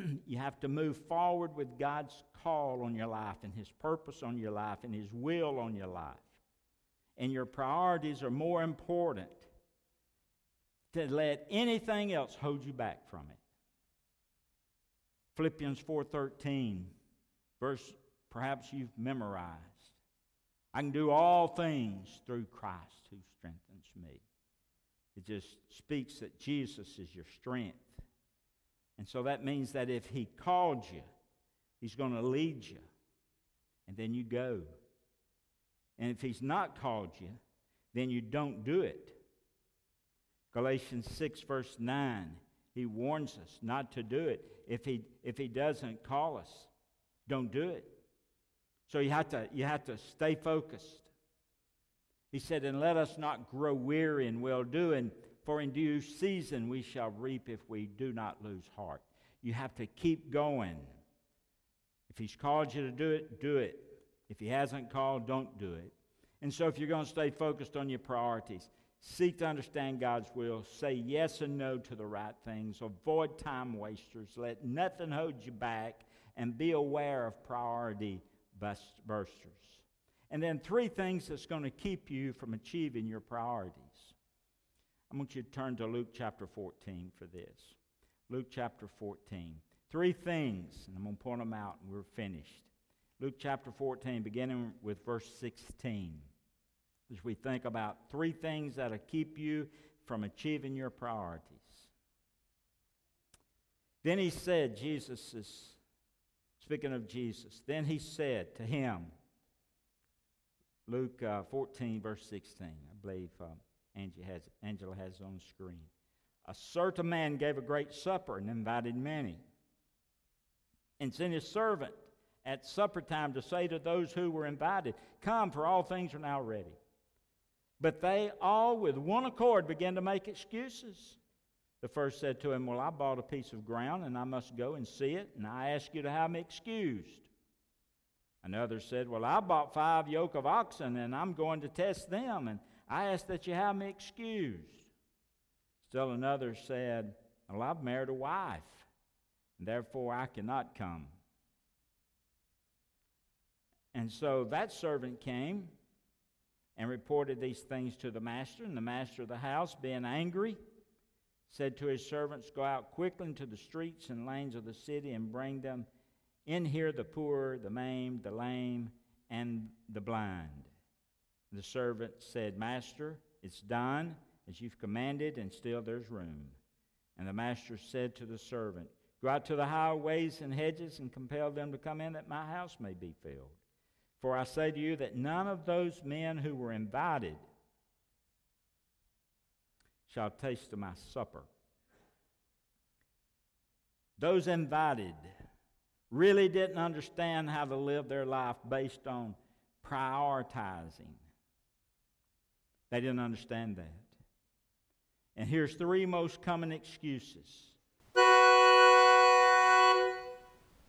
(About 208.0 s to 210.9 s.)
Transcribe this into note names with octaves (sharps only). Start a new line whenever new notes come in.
F#4 B4 F#6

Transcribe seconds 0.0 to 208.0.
you have to move forward with God's call on your life and His purpose on your life and His will on your life. And your priorities are more important to let anything else hold you back from it. Philippians 4:13, verse perhaps you've memorized. I can do all things through Christ who strengthens me. It just speaks that Jesus is your strength. And so that means that if He called you, He's going to lead you. And then you go. And if He's not called you, then you don't do it. Galatians 6, verse 9, He warns us not to do it. If He, if he doesn't call us, don't do it. So you have, to, you have to stay focused. He said, And let us not grow weary in well doing, for in due season we shall reap if we do not lose heart. You have to keep going. If He's called you to do it, do it. If He hasn't called, don't do it. And so, if you're going to stay focused on your priorities, seek to understand God's will, say yes and no to the right things, avoid time wasters, let nothing hold you back, and be aware of priority bursters. And then, three things that's going to keep you from achieving your priorities. I want you to turn to Luke chapter 14 for this. Luke chapter 14. Three things, and I'm going to point them out, and we're finished. Luke chapter 14, beginning with verse 16. As we think about three things that'll keep you from achieving your priorities. Then he said, Jesus is speaking of Jesus. Then he said to him, Luke uh, 14, verse 16, I believe. Uh, Angie has, Angela has on screen. A certain man gave a great supper and invited many, and sent his servant at supper time to say to those who were invited, Come, for all things are now ready. But they all, with one accord, began to make excuses. The first said to him, Well, I bought a piece of ground, and I must go and see it, and I ask you to have me excused. Another said, Well, I bought five yoke of oxen, and I'm going to test them, and I ask that you have me excused. Still another said, Well, I've married a wife, and therefore I cannot come. And so that servant came and reported these things to the master, and the master of the house, being angry, said to his servants, Go out quickly into the streets and lanes of the city and bring them in here the poor, the maimed, the lame, and the blind. The servant said, Master, it's done as you've commanded, and still there's room. And the master said to the servant, Go out to the highways and hedges and compel them to come in that my house may be filled. For I say to you that none of those men who were invited shall taste of my supper. Those invited really didn't understand how to live their life based on prioritizing they didn't understand that. And here's three most common excuses